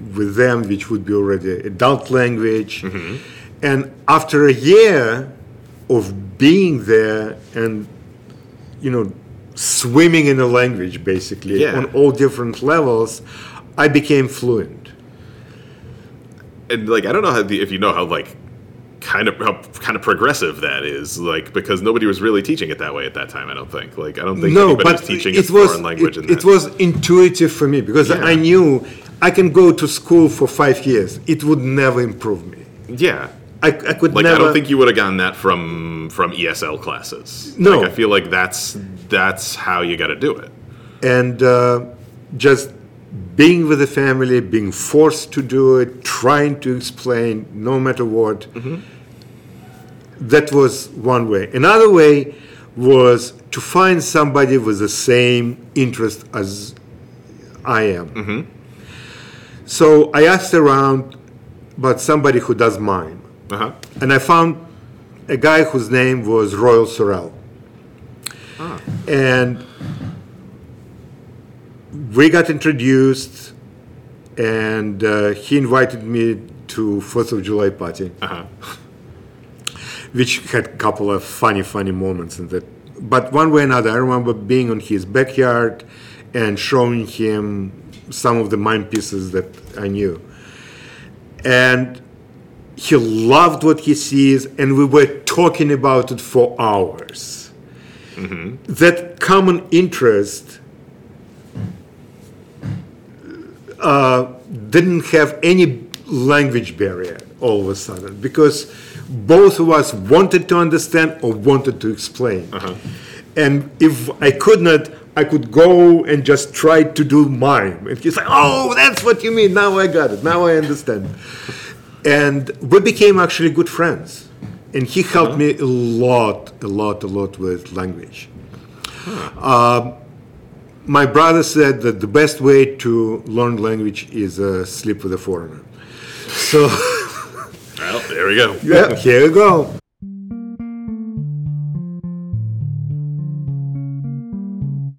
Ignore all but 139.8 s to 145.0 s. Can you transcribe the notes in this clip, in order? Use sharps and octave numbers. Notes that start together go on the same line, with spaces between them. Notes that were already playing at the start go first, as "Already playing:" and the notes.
G3
A#3
A#3
A3
D3
D3
F3
F3
A2
D3
D3
F3
C#3
C#4
A#3
G3
C#3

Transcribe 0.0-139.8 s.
with them, which would be already adult language. Mm-hmm. And after a year of being there and, you know, swimming in the language basically Yeah. on all different levels, I became fluent. and like I don't know how the, if you know how like kind of how kind of progressive that is like because nobody was really teaching it that way at that time I don't think like I don't think no, anybody but was teaching it a was foreign language it, it was intuitive for me because Yeah. I knew I can go to school for five years. It would never improve me. yeah I, I could like never. I don't think you would have gotten that from from ESL classes No. like, I feel like that's that's how you got to do it and uh, just being with the family, being forced to do it, trying to explain, no matter what. That was one way. Another way was to find somebody with the same interest as I am. So I asked around about somebody who does mime, uh-huh. And I found a guy whose name was Royal Sorrell. And we got introduced, and uh, he invited me to Fourth of July party, uh-huh. Which had a couple of funny, funny moments in that. But one way or another, I remember being on his backyard and showing him some of the mime pieces that I knew, and he loved what he sees, and we were talking about it for hours. That common interest uh, didn't have any language barrier all of a sudden because both of us wanted to understand or wanted to explain. And if I could not, I could go and just try to do mime. And he's like, oh, that's what you mean. Now I got it. Now I understand. And we became actually good friends. And he helped me a lot, a lot, a lot with language. Um, my brother said that the best way to learn language is uh, sleep with a foreigner. So well there we go yeah, here we go.